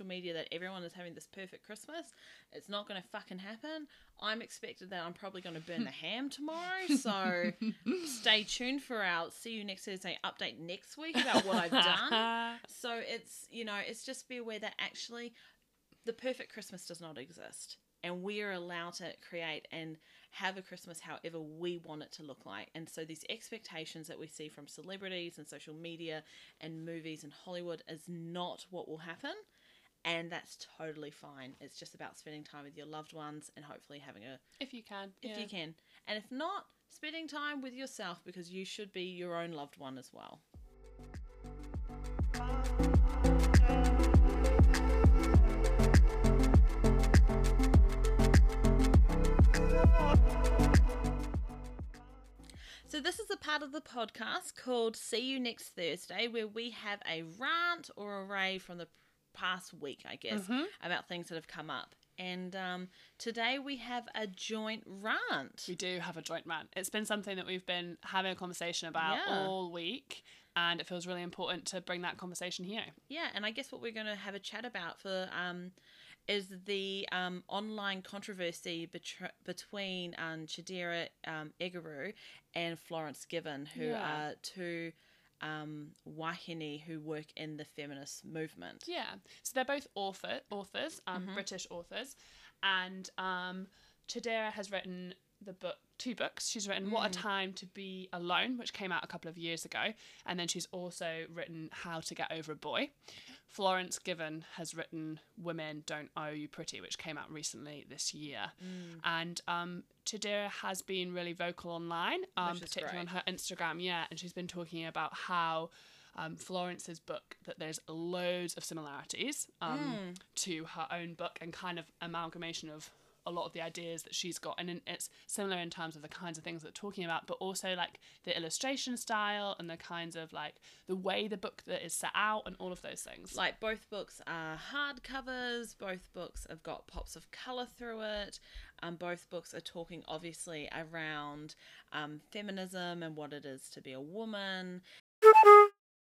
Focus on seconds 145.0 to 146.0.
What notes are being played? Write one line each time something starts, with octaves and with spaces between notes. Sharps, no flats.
A4
A5
G#4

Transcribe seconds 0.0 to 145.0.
media that everyone is having this perfect Christmas. It's not going to fucking happen. I'm expected that I'm probably going to burn the ham tomorrow. So stay tuned for our see you next Thursday update next week about what I've done. So it's you know it's just be aware that actually the perfect Christmas does not exist, and we are allowed to create and have a Christmas however we want it to look like. And so these expectations that we see from celebrities and social media and movies and Hollywood is not what will happen. And that's totally fine. It's just about spending time with your loved ones and hopefully having a If you can. if yeah. you can. And if not, spending time with yourself because you should be your own loved one as well. So, this is a part of the podcast called See You Next Thursday, where we have a rant or a rave from the past week, I guess, about things that have come up. And um, today we have a joint rant. We do have a joint rant. It's been something that we've been having a conversation about Yeah. all week, and it feels really important to bring that conversation here. Yeah, and I guess what we're going to have a chat about for um, is the um, online controversy betr- between um, Chidera um, and Florence Given, who Yeah. are two um, wahine who work in the feminist movement. Yeah. So they're both author authors, um, British authors, and um, Chidera has written the book two books. She's written What a Time to Be Alone, which came out a couple of years ago, and then she's also written How to Get Over a Boy. Florence Given has written Women Don't Owe You Pretty, which came out recently this year, and um, Chidera has been really vocal online, um, particularly on her Instagram, yeah, and she's been talking about how um, Florence's book that there's loads of similarities um, to her own book and kind of amalgamation of a lot of the ideas that she's got and it's similar in terms of the kinds of things that we're talking about but also like the illustration style and the kinds of like the way the book that is set out and all of those things Like both books are hardcovers, both books have got pops of colour through it. Um, both books are talking obviously around um, feminism and what it is to be a woman.